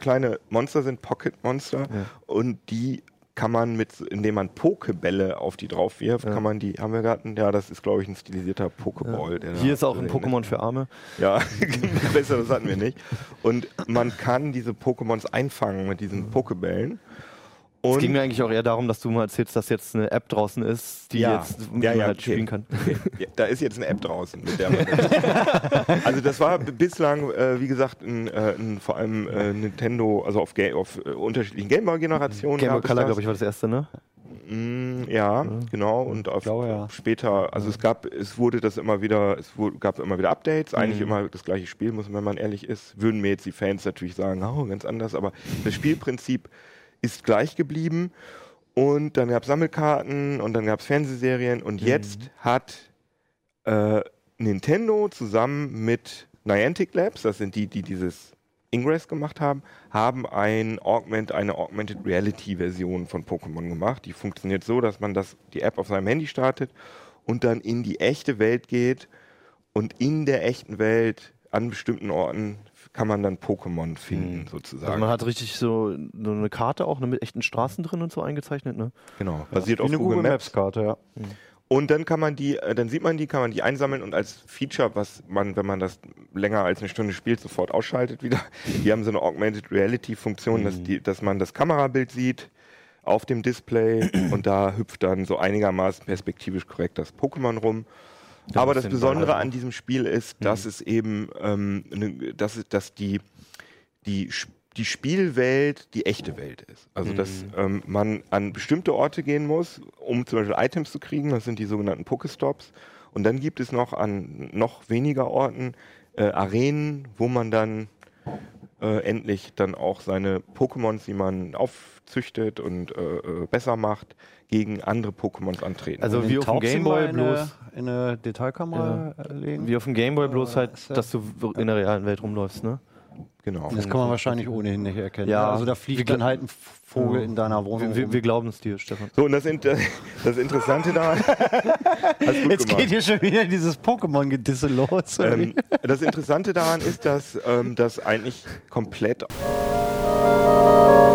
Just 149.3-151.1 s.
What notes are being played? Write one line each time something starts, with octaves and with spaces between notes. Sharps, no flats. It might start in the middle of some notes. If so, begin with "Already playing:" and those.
C#3 G3 A#3 C#5
F5
D#5
F5
D#5
D#5
C#5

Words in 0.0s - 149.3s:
kleine Monster sind, Pocket-Monster, und die kann man mit, indem man Pokebälle auf die drauf wirft, kann man die, haben wir gerade, ja, das ist glaube ich ein stilisierter Pokéball. der hier ist auch ein Pokémon für Arme. Ja, besser, das hatten wir nicht. Und man kann diese Pokémons einfangen mit diesen Pokebällen. Es Und ging mir eigentlich auch eher darum, dass du mal erzählst, dass jetzt eine App draußen ist, die Ja. jetzt Ja, ja, halt okay. spielen kann. Ja, da ist jetzt eine App draußen, mit der man Also das war bislang, äh, wie gesagt, ein, äh, ein, vor allem äh, Nintendo, also auf, Ga auf äh, unterschiedlichen Gameboy-Generationen. Game Boy gab es Color, glaube ich, war das erste, ne? Mm, ja, genau. Und auf glaube, ja. später, also es gab, es wurde das immer wieder, es wurde, gab immer wieder Updates, eigentlich Mhm. immer das gleiche Spiel, muss man, wenn man ehrlich ist. Würden mir jetzt die Fans natürlich sagen, oh, ganz anders, aber das Spielprinzip ist gleich geblieben. Und dann gab es Sammelkarten und dann gab es Fernsehserien und Mhm. jetzt hat äh, Nintendo zusammen mit Niantic Labs, das sind die, die dieses Ingress gemacht haben, haben ein Augment, eine Augmented Reality Version von Pokémon gemacht. Die funktioniert so, dass man das, die App auf seinem Handy startet und dann in die echte Welt geht und in der echten Welt an bestimmten Orten kann man dann Pokémon finden, sozusagen. Also man hat richtig so, so eine Karte auch ne, mit echten Straßen drin und so eingezeichnet, ne? genau, basiert Wie auf eine Google, Google Maps. Maps Karte, ja. Und dann kann man die, äh, dann sieht man die, kann man die einsammeln und als Feature, was man, wenn man das länger als eine Stunde spielt, sofort ausschaltet wieder. Die haben so eine Augmented Reality Funktion, dass die, dass man das Kamerabild sieht auf dem Display und da hüpft dann so einigermaßen perspektivisch korrekt das Pokémon rum. Da Aber das Besondere an diesem Spiel ist, dass es eben, ähm, ne, dass, dass die, die, die Spielwelt die echte Welt ist. Also dass ähm, man an bestimmte Orte gehen muss, um zum Beispiel Items zu kriegen. Das sind die sogenannten Pokestops. Und dann gibt es noch an noch weniger Orten äh, Arenen, wo man dann äh, endlich dann auch seine Pokémons, die man aufzüchtet und äh, äh, besser macht, gegen andere Pokémons antreten. Also wie auf dem Tauchst du Game mal Boy in bloß, in eine Detailkamera äh, legen? wie auf dem Game Boy bloß Ja, halt, ja- dass du in der realen Welt rumläufst, ne? Genau. Das kann man wahrscheinlich ohnehin nicht erkennen. Ja. Also da fliegt dann halt ein Vogel in deiner Wohnung. Wir, wir, wir glauben es dir, Stefan. So, und das, Inter das Interessante daran. Jetzt gemacht. geht hier schon wieder dieses Pokémon-Gedisse los. ähm, das Interessante daran ist, dass ähm, das eigentlich komplett